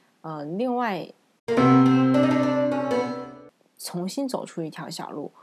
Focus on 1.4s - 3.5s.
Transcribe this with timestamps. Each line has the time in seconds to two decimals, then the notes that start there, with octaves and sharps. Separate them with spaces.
1.48 A#3
1.57 C3 B3
1.86 C4
2.14 D4
2.23 D#4
2.31 D4
2.43 D4
2.71 C#4
2.91 B3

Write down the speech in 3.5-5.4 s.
重新走出一条小路。